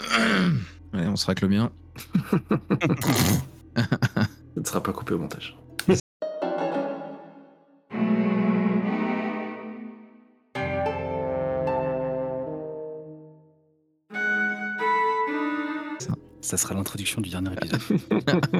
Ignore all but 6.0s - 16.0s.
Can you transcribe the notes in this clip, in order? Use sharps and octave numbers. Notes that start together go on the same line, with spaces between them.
D#5
F3 C4 E4 F#4 D5
E3 D4 A4 C#5
E3 G3 G#3 B3 C#4
B2 F#3 G#3 A3
A3 B3 D#4 G4
C2 F2 C3 D#3 G3 G5
C3 A4
A5
D#3
G#3 F#5
A4 B5
D4 D#4